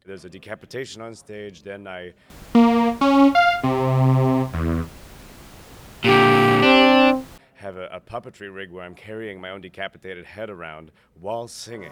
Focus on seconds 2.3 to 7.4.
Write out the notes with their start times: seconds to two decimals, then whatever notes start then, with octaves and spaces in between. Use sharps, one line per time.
2.55 A#3
3.01 C#4
3.35 F5
3.64 C3
4.54 E2
6.04 A#2 D3 G4
6.62 C4 D4